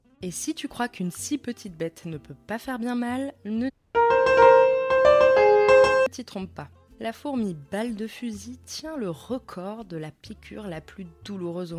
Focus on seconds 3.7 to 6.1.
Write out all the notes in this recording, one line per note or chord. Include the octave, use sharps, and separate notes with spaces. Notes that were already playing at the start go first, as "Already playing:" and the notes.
A#4
C5
C5
A#4
C5
C5
D5
C5
G#4
C5
C5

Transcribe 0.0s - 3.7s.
Et si tu crois qu'une si petite bête ne peut pas faire bien mal, ne